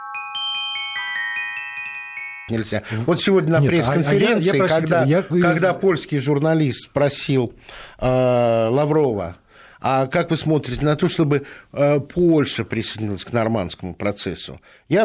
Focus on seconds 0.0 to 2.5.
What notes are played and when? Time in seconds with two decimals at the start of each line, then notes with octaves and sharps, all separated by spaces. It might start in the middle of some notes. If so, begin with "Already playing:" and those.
Already playing: G#5 C#6 E6 G6
0.15 D#7
0.35 G7
0.55 D#7
0.75 C#7
0.96 B5 D#6 G6 B6
1.08 B6
1.16 A#6
1.36 D#7
1.57 E7
1.77 D#7
1.86 E7
1.95 D#7
2.17 C#7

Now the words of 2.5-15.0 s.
да. нельзя. Вот сегодня на пресс-конференции, а, а я, я, когда, я... когда польский журналист спросил э, Лаврова, а как вы смотрите на то, чтобы э, Польша присоединилась к нормандскому процессу? Я